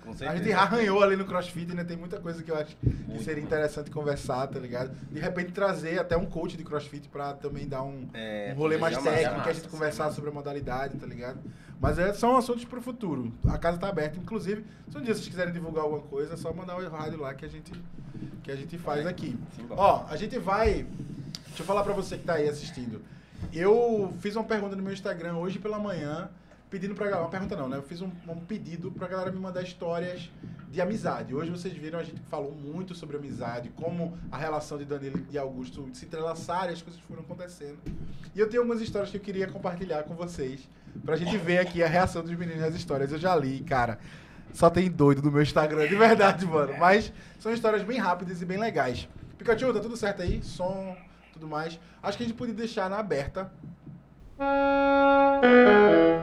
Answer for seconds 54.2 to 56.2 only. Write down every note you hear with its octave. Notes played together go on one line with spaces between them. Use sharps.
C#4
B3
G#3
E3